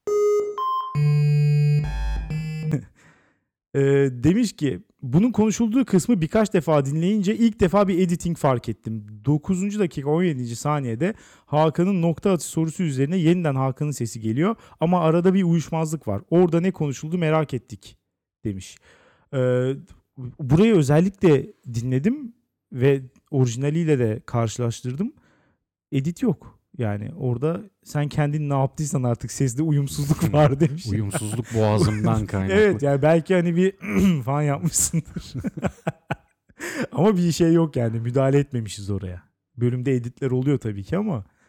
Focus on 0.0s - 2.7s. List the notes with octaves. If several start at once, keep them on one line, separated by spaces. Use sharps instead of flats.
G#4
C6
D3
G#1
D#3